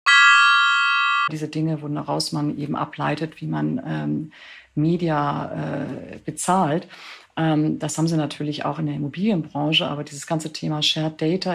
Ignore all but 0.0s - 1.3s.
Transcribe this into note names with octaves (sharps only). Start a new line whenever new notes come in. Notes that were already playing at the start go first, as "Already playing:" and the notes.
C#6 D6 F6 G#6 B6 G7